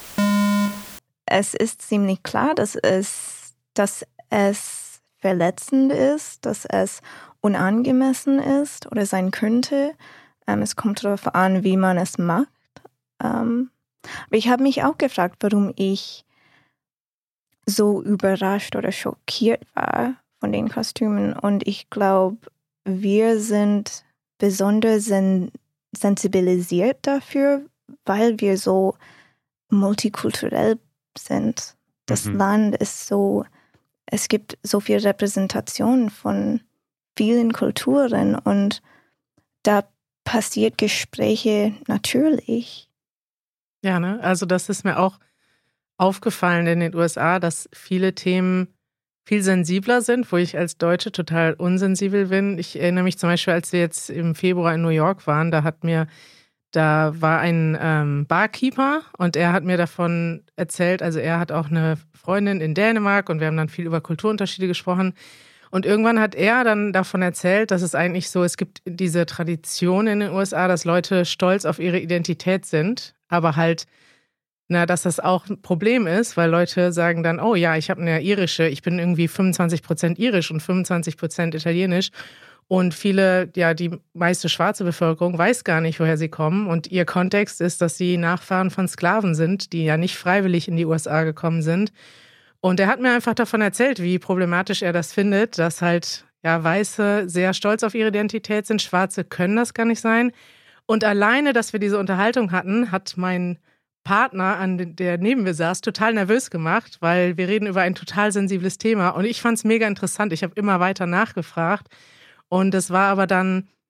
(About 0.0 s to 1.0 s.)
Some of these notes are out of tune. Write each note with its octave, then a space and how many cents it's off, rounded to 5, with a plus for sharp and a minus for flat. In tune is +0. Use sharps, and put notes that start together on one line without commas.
G#3 -30